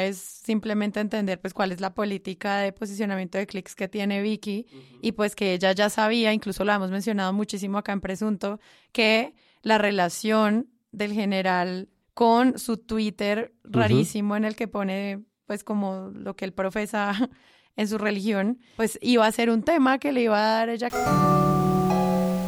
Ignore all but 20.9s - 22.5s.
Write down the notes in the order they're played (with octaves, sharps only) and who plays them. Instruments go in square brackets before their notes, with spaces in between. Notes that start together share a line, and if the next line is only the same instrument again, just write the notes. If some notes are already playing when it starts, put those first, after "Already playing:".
[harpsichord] B3 F5 [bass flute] G#4
[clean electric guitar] C2 D3 E3 [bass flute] F#3 [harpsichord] D4
[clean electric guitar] C5 E5 G#5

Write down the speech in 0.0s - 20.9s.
Es simplemente entender pues cuál es la política de posicionamiento de clics que tiene Vicky y pues que ella ya sabía, incluso lo hemos mencionado muchísimo acá en Presunto, que la relación del general con su Twitter rarísimo en el que pone pues como lo que él profesa en su religión, pues iba a ser un tema que le iba a dar ella